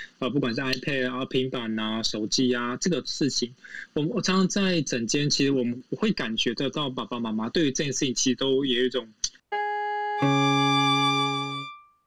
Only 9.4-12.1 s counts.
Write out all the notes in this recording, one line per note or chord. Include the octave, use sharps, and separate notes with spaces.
G#4
C#3 D6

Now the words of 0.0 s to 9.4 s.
啊，不管是 iPad 啊、平板呐、手机啊，这个事情，我我常常在整间，其实我们会感觉得到，爸爸妈妈对于这件事情，其实都有一种。